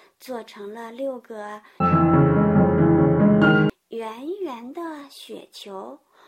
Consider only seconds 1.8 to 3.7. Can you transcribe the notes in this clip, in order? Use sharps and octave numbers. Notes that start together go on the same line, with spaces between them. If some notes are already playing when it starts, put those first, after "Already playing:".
Already playing: F2 E6
E3
C#3
G#3
F2
E3
C#3
G#3
D#3 F6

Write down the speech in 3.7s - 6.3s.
圆圆的雪球，